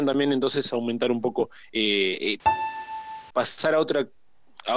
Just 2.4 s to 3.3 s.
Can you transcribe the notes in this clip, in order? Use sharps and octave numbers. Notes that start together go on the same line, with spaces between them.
A5